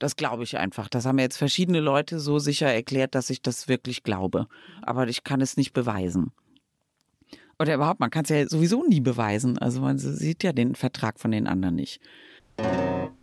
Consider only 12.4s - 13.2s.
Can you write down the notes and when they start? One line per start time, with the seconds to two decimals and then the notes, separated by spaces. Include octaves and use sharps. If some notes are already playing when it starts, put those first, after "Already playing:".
12.58 A2
12.63 F#2
12.68 C3
12.73 F#3
12.78 D#3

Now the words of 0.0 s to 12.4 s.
Das glaube ich einfach. Das haben mir jetzt verschiedene Leute so sicher erklärt, dass ich das wirklich glaube. Aber ich kann es nicht beweisen. Oder überhaupt, man kann es ja sowieso nie beweisen. Also man sieht ja den Vertrag von den anderen nicht.